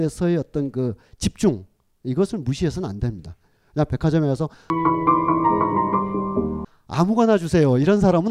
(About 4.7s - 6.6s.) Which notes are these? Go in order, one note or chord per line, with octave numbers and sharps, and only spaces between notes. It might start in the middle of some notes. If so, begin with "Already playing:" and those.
Already playing: E3 B5 C#6
E3 B5 C#6
E3 C6 D6
E3 B5 C#6
A#5 C6
G#2
B5 C#6
G3 A#5 C6
G3 C6 D6
G3
D#2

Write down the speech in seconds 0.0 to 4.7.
데서의 어떤 그 집중 이것을 무시해서는 안 됩니다. 그냥 백화점에 가서